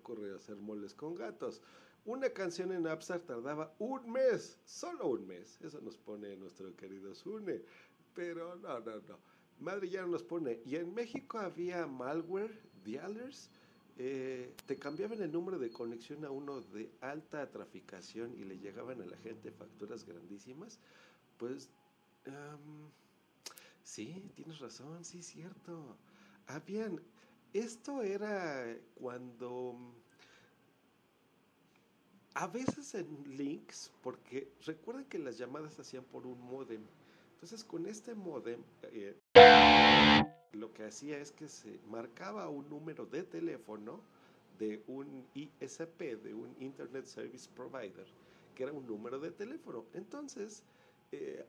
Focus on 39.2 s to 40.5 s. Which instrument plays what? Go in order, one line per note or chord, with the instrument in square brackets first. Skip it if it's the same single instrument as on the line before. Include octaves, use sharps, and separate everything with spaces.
[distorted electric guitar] D2 G2 [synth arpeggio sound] B4 F5 F#5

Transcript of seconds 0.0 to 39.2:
ocurre hacer moles con gatos? Una canción en Upstar tardaba un mes, solo un mes. Eso nos pone nuestro querido Sune. Pero no, no, no. Madre ya nos pone, y en México había malware, dialers, eh, te cambiaban el número de conexión a uno de alta traficación y le llegaban a la gente facturas grandísimas, pues sí, tienes razón, sí, cierto. Habían, esto era cuando a veces en links, porque recuerden que las llamadas se hacían por un modem entonces con este modem eh,